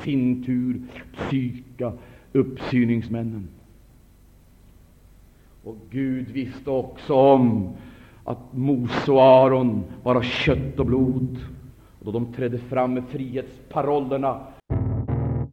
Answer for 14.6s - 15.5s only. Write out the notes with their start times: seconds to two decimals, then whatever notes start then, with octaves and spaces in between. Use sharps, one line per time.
14.70 A1 F#2 A2 C3
15.08 D#2 A#2 C#3